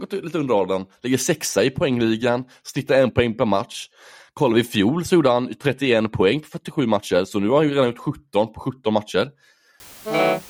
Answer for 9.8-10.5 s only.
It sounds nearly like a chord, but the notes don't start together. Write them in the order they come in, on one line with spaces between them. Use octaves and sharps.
A3 D#3 E3 F#3